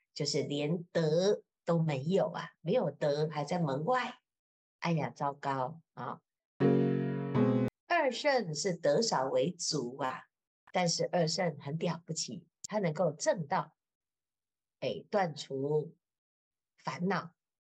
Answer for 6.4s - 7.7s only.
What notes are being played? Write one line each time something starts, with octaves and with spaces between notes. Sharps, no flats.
C#3 F#3 A#3
B2 G#3 C4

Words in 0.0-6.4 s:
就是连得都没有啊，没有得还在门外。哎呀，糟糕啊！